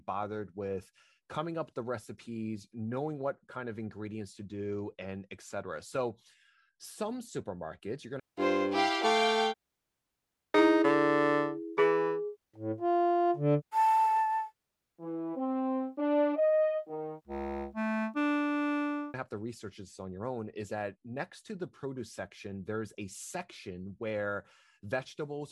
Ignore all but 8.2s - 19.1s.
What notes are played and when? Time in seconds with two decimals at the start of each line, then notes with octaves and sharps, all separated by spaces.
8.38 G2 F4 C5
8.73 E4 G4 F5 G5
9.04 A3 F5 G5 D6
10.54 D#4 E4 G#4
10.84 D3
11.78 E3 G#4
12.56 A2
12.80 F4
13.36 D3
13.73 A5
15.00 E3
15.36 C4
15.98 D4
16.36 D#5
16.88 D#3
17.27 C#2
17.75 A3
18.16 D4